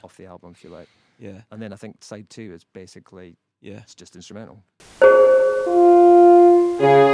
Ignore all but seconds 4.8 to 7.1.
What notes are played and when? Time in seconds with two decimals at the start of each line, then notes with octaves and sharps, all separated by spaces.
5.02 G#4 C5
5.67 F4
6.80 C#3 G#4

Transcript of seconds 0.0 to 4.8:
off the album, if you like. yeah, And then I think side two is basically yeah. it's just instrumental.